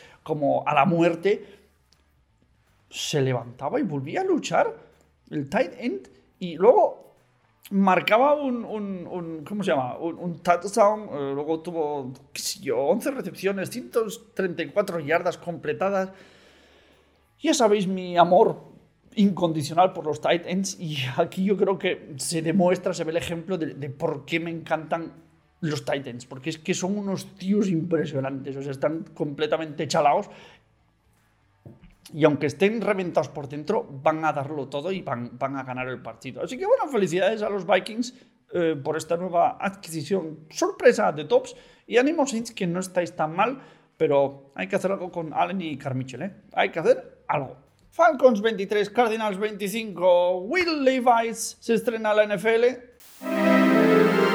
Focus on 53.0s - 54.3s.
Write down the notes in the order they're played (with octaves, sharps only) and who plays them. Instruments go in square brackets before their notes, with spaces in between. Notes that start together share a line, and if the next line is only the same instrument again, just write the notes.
[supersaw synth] G3 C4 D#4 E4 D#5 E5
F3 G#3 A4
G4 A#4 C6 F6